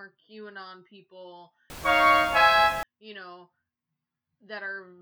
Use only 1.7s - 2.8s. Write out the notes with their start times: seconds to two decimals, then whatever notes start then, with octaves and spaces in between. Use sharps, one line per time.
1.85 D#4 C#5 F5 C#6
2.34 C5 E5 G#5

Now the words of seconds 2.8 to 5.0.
you know, that are